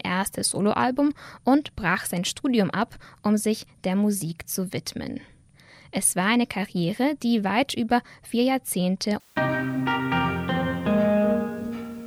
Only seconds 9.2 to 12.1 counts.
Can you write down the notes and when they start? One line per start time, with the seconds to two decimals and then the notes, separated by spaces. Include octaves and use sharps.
9.37 C3 D#4 G4
9.75 C3
9.87 G4 A#4
10.12 F2 G4 A#4
10.48 F2 C4
10.86 G#3 A#3
11.23 A#3
11.60 A#3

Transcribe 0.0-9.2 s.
erstes Soloalbum und brach sein Studium ab, um sich der Musik zu widmen. Es war eine Karriere, die weit über vier Jahrzehnte